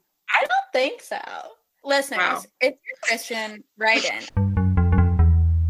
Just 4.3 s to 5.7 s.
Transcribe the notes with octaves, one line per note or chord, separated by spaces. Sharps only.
G2
F#2
F2
F#2
F2
E2